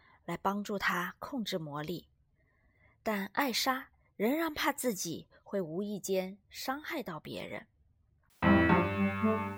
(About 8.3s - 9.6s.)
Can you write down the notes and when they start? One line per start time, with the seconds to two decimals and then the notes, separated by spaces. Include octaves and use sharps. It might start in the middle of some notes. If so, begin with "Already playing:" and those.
8.42 F2 A2 G3
8.69 G2 F3
8.95 G3
9.22 A3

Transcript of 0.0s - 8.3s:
来帮助她控制魔力，但艾莎。仍然怕自己会无意间伤害到别人。